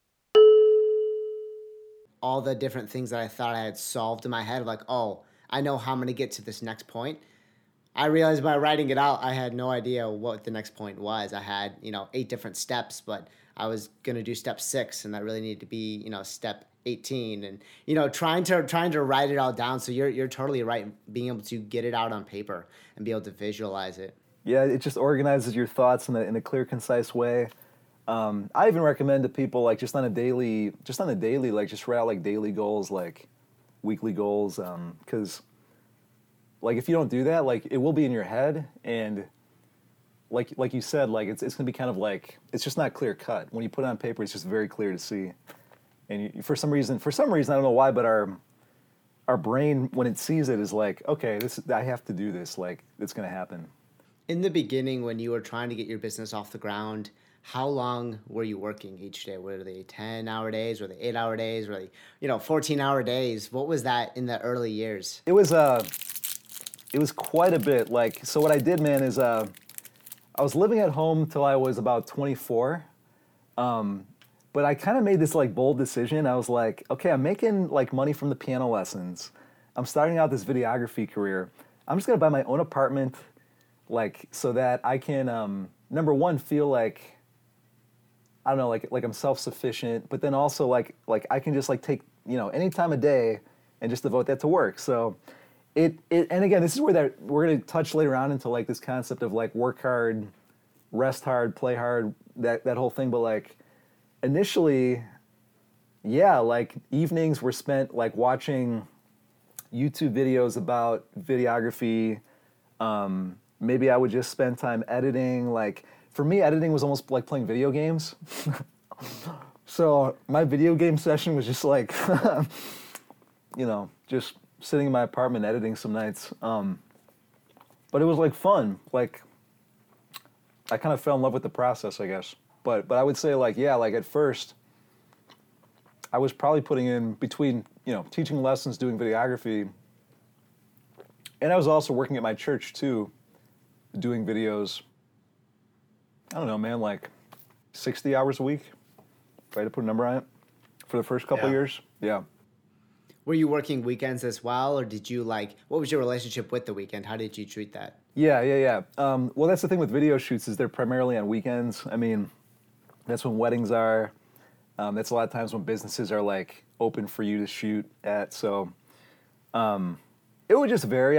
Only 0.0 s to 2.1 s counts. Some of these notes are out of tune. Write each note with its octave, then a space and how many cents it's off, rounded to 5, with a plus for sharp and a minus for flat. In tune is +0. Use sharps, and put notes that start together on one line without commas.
A4 -40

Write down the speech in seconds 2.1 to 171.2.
All, the different things that I thought I had solved in my head, like, oh, I know how I'm gonna get to this next point. I realized by writing it out, I had no idea what the next point was. I had, you know, eight different steps, but I was gonna do step six, and that really needed to be, you know, step 18 and you know trying to trying to write it all down so you're you're totally right being able to get it out on paper and be able to visualize it Yeah, it just organizes your thoughts in a, in a clear, concise way. Um, I even recommend to people like just on a daily, just on a daily, like just write out like daily goals, like weekly goals, because like if you don't do that, like it will be in your head, and like like you said, like it's it's gonna be kind of like it's just not clear cut. When you put it on paper, it's just very clear to see. And you, for some reason, for some reason, I don't know why, but our our brain when it sees it is like, okay, this I have to do this. Like it's gonna happen. in the beginning when you were trying to get your business off the ground how long were you working each day were they 10 hour days were they 8 hour days were they you know 14 hour days what was that in the early years It was uh it was quite a bit. Like so what I did, man, is uh I was living at home till I was about 24. Um but I kind of made this like bold decision. I was like, okay, I'm making like money from the piano lessons. I'm starting out this videography career. I'm just gonna buy my own apartment, like so that I can um, number one feel like I don't know, like like I'm self sufficient, but then also like like I can just like take you know any time of day and just devote that to work. So it it and again, this is where that we're gonna touch later on into like this concept of like work hard, rest hard, play hard, that that whole thing. But like initially, yeah, like evenings were spent like watching YouTube videos about videography. Um, maybe I would just spend time editing. Like for me, editing was almost like playing video games. so my video game session was just like, you know, just sitting in my apartment editing some nights. Um, but it was like fun. Like I kind of fell in love with the process, I guess. But but I would say like yeah, like at first I was probably putting in between, you know, teaching lessons, doing videography, and I was also working at my church too, doing videos. I don't know, man, like 60 hours a week. Try to put a number on it for the first couple Yeah. years. Yeah. Were you working weekends as well, or did you like? What was your relationship with the weekend? How did you treat that? Yeah, yeah, yeah. Um, well, that's the thing with video shoots is they're primarily on weekends. I mean, that's when weddings are. Um, that's a lot of times when businesses are like open for you to shoot at. So um, it would just vary.